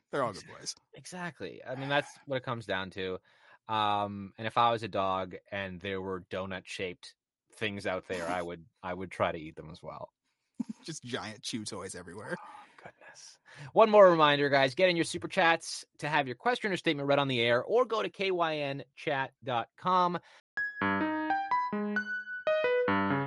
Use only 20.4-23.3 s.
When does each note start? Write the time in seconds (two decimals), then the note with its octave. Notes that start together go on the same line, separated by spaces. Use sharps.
20.57 G#6
20.81 G2
21.01 D#4
21.30 G5
21.51 B5
21.72 G#3
21.96 F#6
22.47 D#5
22.64 B4
22.88 G2
23.10 C#3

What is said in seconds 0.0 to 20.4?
They're all good boys. Exactly. I mean, that's what it comes down to. Um, and if I was a dog and there were donut shaped things out there, I would I would try to eat them as well. Just giant chew toys everywhere. goodness. One more reminder, guys get in your super chats to have your question or statement read on the air, or go to kynchat.com.